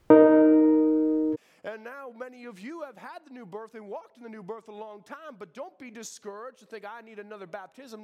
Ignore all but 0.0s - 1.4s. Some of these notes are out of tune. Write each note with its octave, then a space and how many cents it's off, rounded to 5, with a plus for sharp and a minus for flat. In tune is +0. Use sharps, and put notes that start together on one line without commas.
D#4 +0 A#4 +0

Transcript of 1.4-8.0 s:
And now many of you have had the new birth and walked in the new birth a long time, but don't be discouraged and think, I need another baptism.